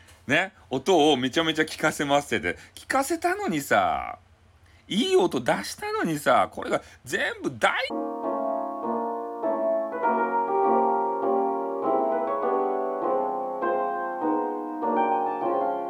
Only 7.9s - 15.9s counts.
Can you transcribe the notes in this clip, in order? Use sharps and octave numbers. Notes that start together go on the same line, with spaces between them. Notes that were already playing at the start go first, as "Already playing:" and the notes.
Already playing: A#3 C#4 D#4 F4
A3 C#4 F4
A#3 D4 F4
A3 C#4 E4 A4
B4
F#3 A#3 C#4 A#4
A#4
G4
F3 A#3 C#4
G3 A#3 C#4 F4
G#3 C4 E4
B4
C#5
G3 B3 D4
F3 G#3 C4
F3 G#3 C4 F4 C5
G#3 B3 D#4
F#3 A#3 D4
G5
G#5
A5
F3 G#3 C#4 F4 G5
F5